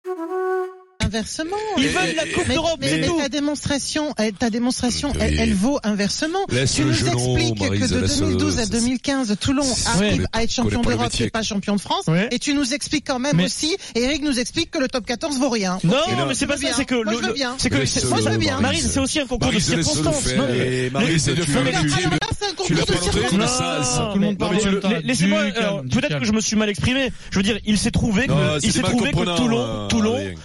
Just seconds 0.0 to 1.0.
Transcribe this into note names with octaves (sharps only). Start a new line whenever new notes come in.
F#4
E4
F#4